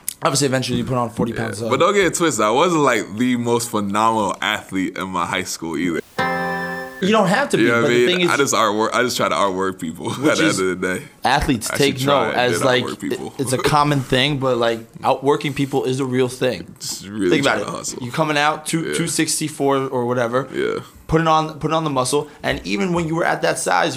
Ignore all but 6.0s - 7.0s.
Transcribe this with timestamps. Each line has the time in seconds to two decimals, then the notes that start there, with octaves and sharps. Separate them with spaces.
6.19 F2 C4 G4 C5 B5 A6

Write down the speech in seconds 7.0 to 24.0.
You don't have to be, You know I the mean? thing is- I just outwork. I just try to outwork people at the end of the day. athletes I take note as like it's a common thing, but like outworking people is a real thing. Really Think about it. You coming out two, Yeah. 264 or whatever. yeah, putting on putting on the muscle and even when you were at that size